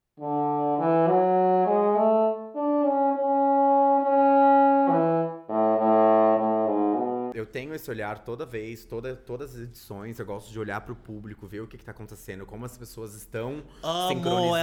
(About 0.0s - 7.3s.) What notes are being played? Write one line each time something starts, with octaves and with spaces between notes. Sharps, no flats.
D3
E3
F#3
G#3
A3
D4
C#4
C#4
C#4
E3
A2
A2
A2
G#2
B2